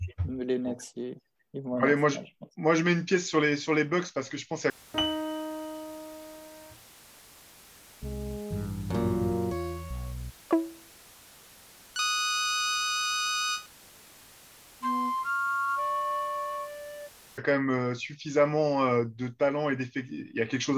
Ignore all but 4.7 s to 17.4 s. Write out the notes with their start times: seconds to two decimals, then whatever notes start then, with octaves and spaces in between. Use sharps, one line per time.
4.94 D#4 F#7
8.03 C2 G#3
8.50 A1 G2 E3
8.90 F#2 A#2 F4
9.51 E2 C#5
9.90 B1
10.51 E4 C#5
11.96 D#6 F#6
14.82 B3 C6
15.24 C#6 F6
15.77 D5